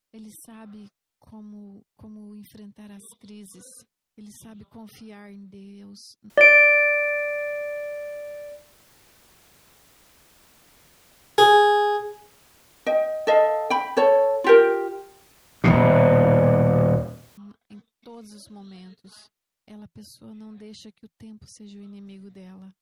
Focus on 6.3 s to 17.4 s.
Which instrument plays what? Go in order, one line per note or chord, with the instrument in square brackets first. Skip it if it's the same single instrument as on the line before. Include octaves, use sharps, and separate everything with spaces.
[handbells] D5 D7
[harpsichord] G#4
[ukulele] D#5 G5
A4 D#5 F5
G5 B5
A4 C#5
F4 G4 A#4
[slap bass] D#1 G#1 B2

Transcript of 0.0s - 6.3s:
Ele sabe como, como enfrentar as crises. Ele sabe confiar em Deus